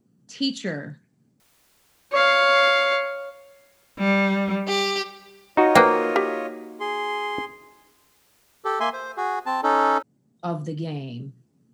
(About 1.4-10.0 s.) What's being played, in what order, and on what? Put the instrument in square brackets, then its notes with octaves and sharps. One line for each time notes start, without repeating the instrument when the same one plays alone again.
[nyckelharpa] C#5 F5
[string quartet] G3
G4
[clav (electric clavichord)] D#4 F#4 [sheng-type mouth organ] F4 C#5 D#5
[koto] A#3 [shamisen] B4 C5 G5
[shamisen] G4
[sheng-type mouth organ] G#4 C6
[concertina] G4 A4
A#3 E5 G#5 C6
C5
F#4 G#4
C4 A5
C#4 D#4 A4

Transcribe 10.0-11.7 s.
of the game